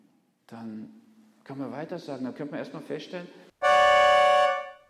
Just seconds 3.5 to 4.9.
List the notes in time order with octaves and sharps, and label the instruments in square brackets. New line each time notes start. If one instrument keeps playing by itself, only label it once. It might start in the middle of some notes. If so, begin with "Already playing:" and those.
[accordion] C#5 D5 F#5